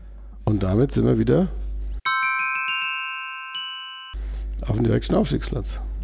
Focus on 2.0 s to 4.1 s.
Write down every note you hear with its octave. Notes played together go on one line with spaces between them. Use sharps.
C6 E6 G6 C#7
D7
D#7
E7
F7
E7
F#7